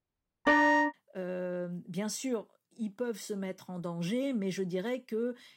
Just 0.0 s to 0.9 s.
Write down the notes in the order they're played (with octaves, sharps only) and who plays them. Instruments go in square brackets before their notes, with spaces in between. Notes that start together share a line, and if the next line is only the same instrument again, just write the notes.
[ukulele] D4 D5 [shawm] A#5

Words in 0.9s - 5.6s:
bien sûr ils peuvent se mettre en danger, mais je dirais que